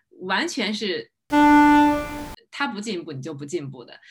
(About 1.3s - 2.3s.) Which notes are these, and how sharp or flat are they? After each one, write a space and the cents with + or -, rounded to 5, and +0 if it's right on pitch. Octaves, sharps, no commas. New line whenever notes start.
D4 +5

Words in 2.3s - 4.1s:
他不进步，你就不进步的。